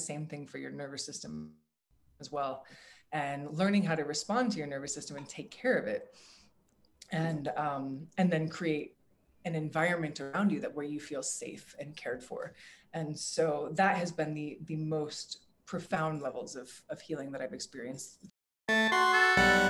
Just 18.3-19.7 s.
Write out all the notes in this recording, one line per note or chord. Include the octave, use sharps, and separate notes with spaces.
A3 A5
F#4 C6
A4
B1 G3 F#5